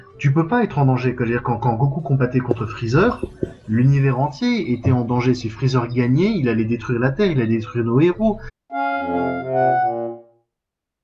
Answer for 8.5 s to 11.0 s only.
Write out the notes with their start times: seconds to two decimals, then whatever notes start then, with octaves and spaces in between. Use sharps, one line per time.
8.72 C#4 F5
8.93 F2
9.13 C3 F5
9.34 C3
9.54 A#2 F#5
9.74 A#2